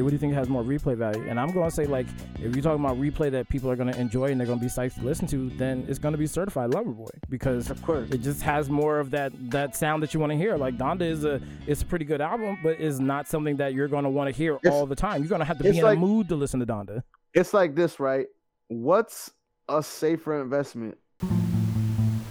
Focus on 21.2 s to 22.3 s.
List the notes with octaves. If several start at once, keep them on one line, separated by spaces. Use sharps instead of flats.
F#3
A2 F3
A2
A2
A2